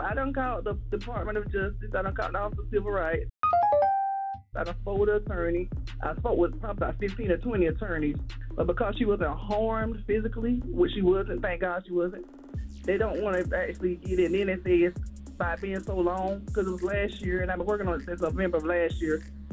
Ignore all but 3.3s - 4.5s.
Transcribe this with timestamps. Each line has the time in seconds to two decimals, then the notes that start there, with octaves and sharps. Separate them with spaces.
3.43 D#6
3.53 F5
3.63 G#5
3.72 D5
3.82 G5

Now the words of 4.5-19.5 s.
I done spoke with the attorney. I spoke with probably about 15 or 20 attorneys. But because she wasn't harmed physically, which she wasn't, thank God she wasn't, they don't want to actually get in. Then it says by being so long, because it was last year, and I've been working on it since November of last year,